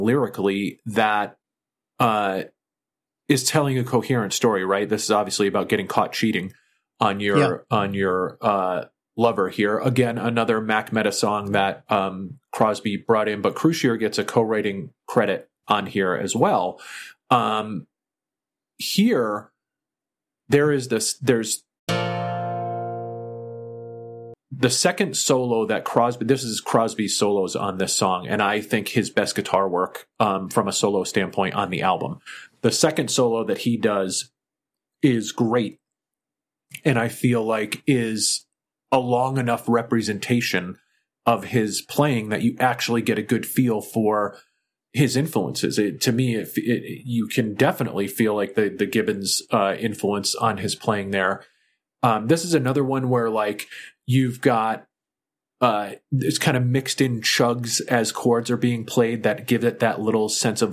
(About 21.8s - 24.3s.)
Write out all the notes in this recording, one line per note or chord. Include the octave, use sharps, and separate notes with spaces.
A#2 F3 A#3 A4 D5 A#5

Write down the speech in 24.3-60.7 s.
the second solo that Crosby. This is Crosby's solos on this song, and I think his best guitar work um, from a solo standpoint on the album. The second solo that he does is great, and I feel like is a long enough representation of his playing that you actually get a good feel for his influences. It, to me, it, it, you can definitely feel like the the Gibbons uh, influence on his playing there. Um, this is another one where like you've got uh, it's kind of mixed in chugs as chords are being played that give it that little sense of